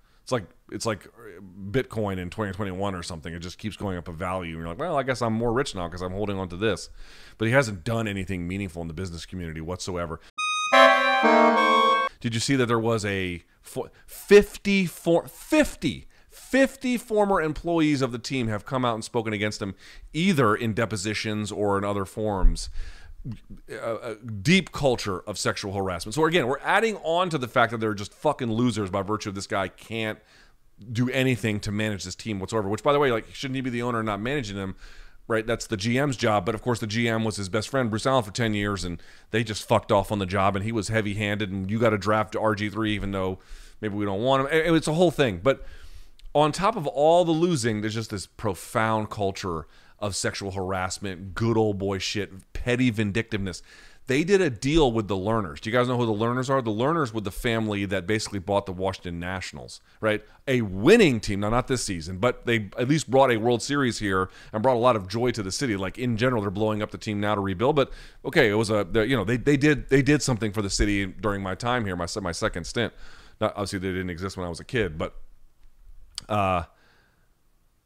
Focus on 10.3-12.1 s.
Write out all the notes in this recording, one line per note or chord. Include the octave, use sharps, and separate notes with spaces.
D#6
C4 C#5 D5 E5 G5 C6
G5
A3 A#3 D#4
C5 C#6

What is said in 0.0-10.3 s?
It's like it's like uh, Bitcoin in 2021 or something. It just keeps going up a value. And you're like, well, I guess I'm more rich now because I'm holding on to this. But he hasn't done anything meaningful in the business community whatsoever.